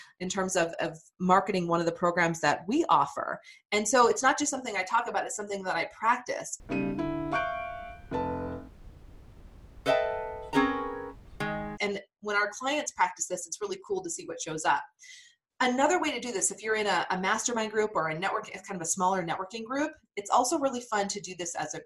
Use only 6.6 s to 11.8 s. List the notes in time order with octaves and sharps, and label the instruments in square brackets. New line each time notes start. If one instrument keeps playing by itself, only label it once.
[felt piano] B1 C#3 G3 D#7
D3 E4
E5 F5 C#6 F#6 G6 D7
F1 B4 A5
[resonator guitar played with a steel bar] A4 B4 D#5 E5 G5 A5
C4 C#4 G#4 A#4 B4 A#5
D#3 G#3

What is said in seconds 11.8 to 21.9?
And when our clients practice this, it's really cool to see what shows up. Another way to do this, if you're in a, a mastermind group or a network, kind of a smaller networking group, it's also really fun to do this as a